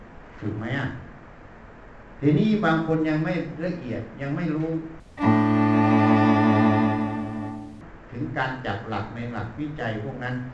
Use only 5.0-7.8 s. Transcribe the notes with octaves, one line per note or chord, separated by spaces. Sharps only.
A2 D4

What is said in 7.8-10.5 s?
ถึงการจับหลักในหลักวิจัยพวกนั้น